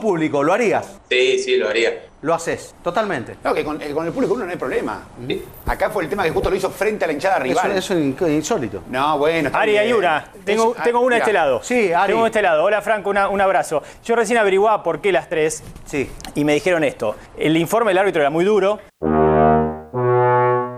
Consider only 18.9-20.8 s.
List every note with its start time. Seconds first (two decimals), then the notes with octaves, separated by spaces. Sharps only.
19.02 D#2
19.95 B2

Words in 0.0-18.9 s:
público, ¿lo harías? Sí, sí, lo haría. Lo haces, totalmente. No, que con, eh, con el público uno no hay problema. Acá fue el tema que justo lo hizo frente a la hinchada rival. eso es insólito. No, bueno. está Ari, hay una. Tengo, Es- tengo una de este lado. Sí, Ari. Tengo una de este lado. Hola, Franco, una- un abrazo. Yo recién averiguaba por qué las tres Sí. y me dijeron esto. El informe del árbitro era muy duro,